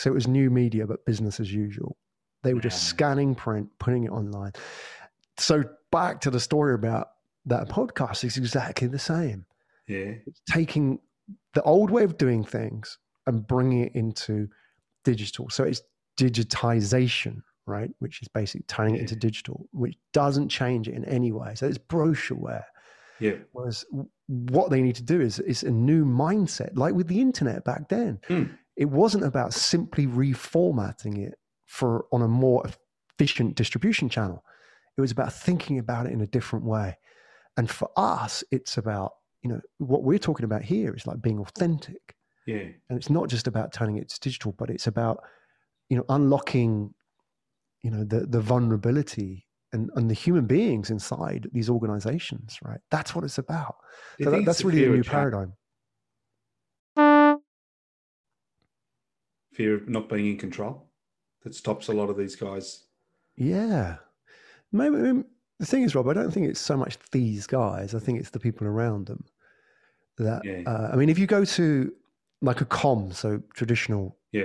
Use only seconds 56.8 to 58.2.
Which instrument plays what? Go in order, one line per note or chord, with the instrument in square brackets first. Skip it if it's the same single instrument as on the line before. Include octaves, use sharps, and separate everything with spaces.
[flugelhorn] D4